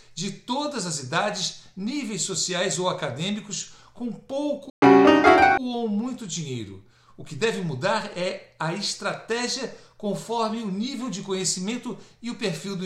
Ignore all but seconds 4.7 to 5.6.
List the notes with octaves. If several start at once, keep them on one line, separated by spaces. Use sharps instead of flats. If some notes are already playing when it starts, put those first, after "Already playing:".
C#3 G3 F#4
D4 D#4
E4 F#4 G#4 F5
F#5 G5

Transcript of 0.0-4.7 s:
de todas as idades, níveis sociais ou acadêmicos, com pouco